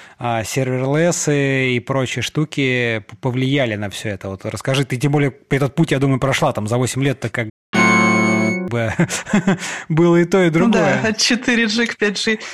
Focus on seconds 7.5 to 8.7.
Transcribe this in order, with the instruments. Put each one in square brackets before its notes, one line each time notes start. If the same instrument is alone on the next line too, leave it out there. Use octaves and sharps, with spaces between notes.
[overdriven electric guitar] A2 [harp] F#3 C4 F4 [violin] C#7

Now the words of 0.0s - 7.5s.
а, серверлессы и прочие штуки повлияли на все это. Вот расскажи, ты тем более этот путь, я думаю, прошла там за 8 лет-то как